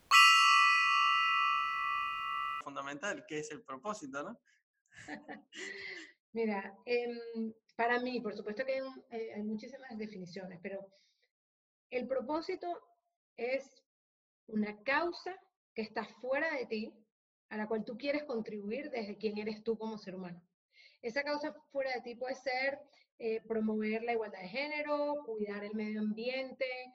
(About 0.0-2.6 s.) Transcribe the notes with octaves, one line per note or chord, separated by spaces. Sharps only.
C#6 D6 E6 B6 D#7 F7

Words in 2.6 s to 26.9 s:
fundamental, ¿qué es el propósito, no? Mira, em, para mí, por supuesto que eh, hay, muchísimas definiciones, pero el propósito es una causa que está fuera de ti, a la cual tú quieres contribuir desde quién eres tú como ser humano. Esa causa fuera de ti puede ser eh, promover la igualdad de género, cuidar el medio ambiente,